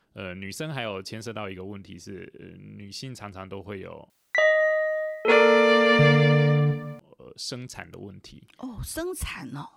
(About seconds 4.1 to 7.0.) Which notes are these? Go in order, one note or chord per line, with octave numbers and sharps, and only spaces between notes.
D#5 B6
A#3 A4 A#4 D5
D3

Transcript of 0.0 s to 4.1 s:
呃，女生还有牵涉到一个问题是，呃，女性常常都会有